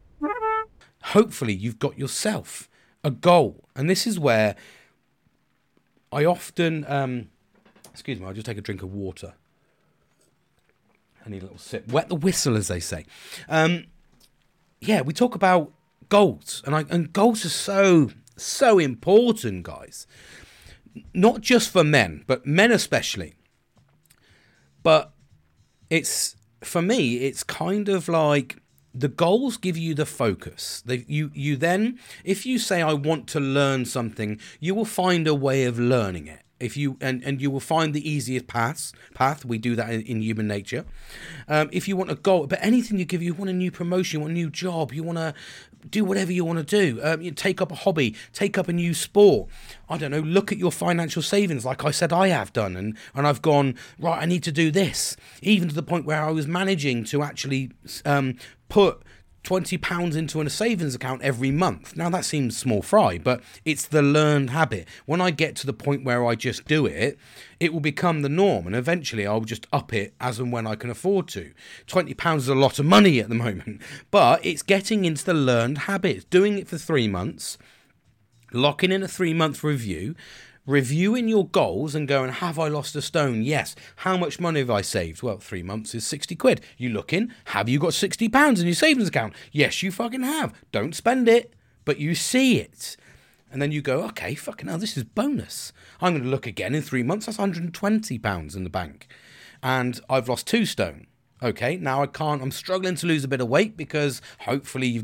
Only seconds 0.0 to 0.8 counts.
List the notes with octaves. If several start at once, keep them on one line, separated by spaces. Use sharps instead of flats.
D4
G#4
B4
A4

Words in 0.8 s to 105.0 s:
hopefully you've got yourself a goal. And this is where I often, um, excuse me, I'll just take a drink of water. I need a little sip. Wet the whistle, as they say. Um, yeah, we talk about goals, and I, and goals are so so important, guys. Not just for men, but men especially. But it's for me, it's kind of like the goals give you the focus. They, you you then, if you say I want to learn something, you will find a way of learning it if you and, and you will find the easiest path path we do that in, in human nature. Um, if you want a goal but anything you give you want a new promotion you want a new job you want to do whatever you want to do um, you take up a hobby take up a new sport. I don't know look at your financial savings like i said i have done and and i've gone right i need to do this. Even to the point where i was managing to actually um, put £20 into a savings account every month. Now that seems small fry, but it's the learned habit. When I get to the point where I just do it, it will become the norm and eventually I'll just up it as and when I can afford to. £20 is a lot of money at the moment, but it's getting into the learned habit. Doing it for three months, locking in a three month review, reviewing your goals and going, have I lost a stone? Yes. How much money have I saved? Well, three months is 60 quid. You look in, have you got 60 pounds in your savings account? Yes, you fucking have. Don't spend it, but you see it. And then you go, okay, fucking hell, this is bonus. I'm going to look again in three months. That's 120 pounds in the bank. And I've lost two stone. Okay, now I can't, I'm struggling to lose a bit of weight because hopefully you've